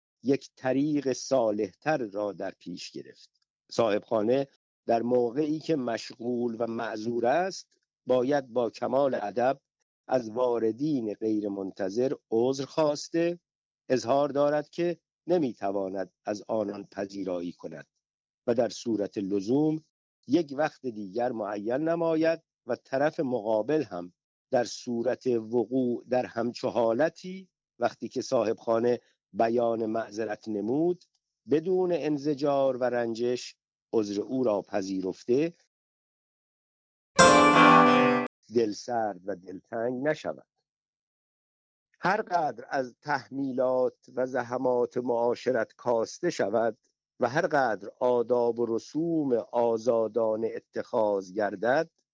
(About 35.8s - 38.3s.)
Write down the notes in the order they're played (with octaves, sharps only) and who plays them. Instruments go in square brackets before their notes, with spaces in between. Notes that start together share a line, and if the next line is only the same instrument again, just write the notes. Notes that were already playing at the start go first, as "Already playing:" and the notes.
[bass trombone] E2 [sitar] A#2 A3 [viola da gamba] D4 D5 [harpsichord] C5 F5
[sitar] G2 E3 [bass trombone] B3
[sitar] C3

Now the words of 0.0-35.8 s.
یک طریق صالحتر را در پیش گرفت. صاحب خانه در موقعی که مشغول و معذور است باید با کمال ادب از واردین غیر منتظر عذر خواسته اظهار دارد که نمی‌تواند از آنان پذیرایی کند و در صورت لزوم یک وقت دیگر معین نماید و طرف مقابل هم در صورت وقوع در همچو حالتی وقتی که صاحب خانه بیان معذرت نمود بدون انزجار و رنجش عذر او را پذیرفته